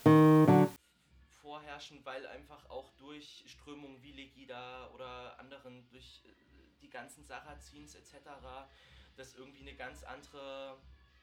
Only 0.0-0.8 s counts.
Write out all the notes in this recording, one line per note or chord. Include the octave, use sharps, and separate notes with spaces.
D#3
D3 F#3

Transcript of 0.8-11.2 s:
vorherrschen, weil einfach auch durch Strömungen wie Legida oder anderen, durch äh, die ganzen Sarazins etc., das irgendwie eine ganz andere,